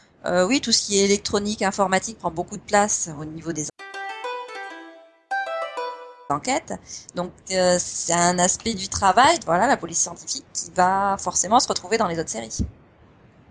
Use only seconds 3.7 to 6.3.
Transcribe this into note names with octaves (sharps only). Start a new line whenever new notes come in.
G4
G4
A4
B4
A4
G4
E4
G5
E5
D5
B4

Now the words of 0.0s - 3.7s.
euh, oui tout ce qui est électronique, informatique prend beaucoup de place au niveau des